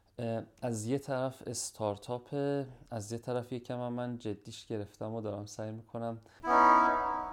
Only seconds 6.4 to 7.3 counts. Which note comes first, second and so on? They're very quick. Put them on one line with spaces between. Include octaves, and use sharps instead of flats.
E4 B3 C#4 D#4